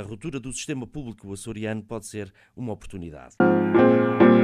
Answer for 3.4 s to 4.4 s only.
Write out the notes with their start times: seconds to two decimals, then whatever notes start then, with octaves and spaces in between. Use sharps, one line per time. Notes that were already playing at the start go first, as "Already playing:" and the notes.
Already playing: G#2 F3 C4 F6
3.74 A#2 G#3 C4
4.20 A#2 G3 C4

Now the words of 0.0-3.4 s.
ruptura do sistema público açoriano pode ser uma oportunidade.